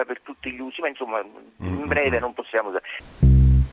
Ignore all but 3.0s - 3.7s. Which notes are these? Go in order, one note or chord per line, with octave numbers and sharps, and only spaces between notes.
C2